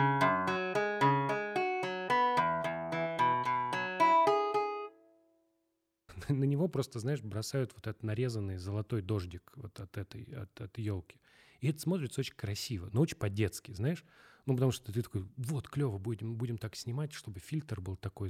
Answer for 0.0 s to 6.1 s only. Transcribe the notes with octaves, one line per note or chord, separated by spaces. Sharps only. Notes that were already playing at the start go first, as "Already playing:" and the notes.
Already playing: C#3
F#2
F#3
G#3
C#3
G#3
F#4
F#3
B3
E2
E2
E3
B2
B2
F#3
E4
G#4
G#4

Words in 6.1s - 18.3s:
на него просто, знаешь, бросают вот этот нарезанный золотой дождик вот от этой, от, от елки. И это смотрится очень красиво, но очень по-детски, знаешь. Ну, потому что ты такой, вот, клево, будем, будем так снимать, чтобы фильтр был такой,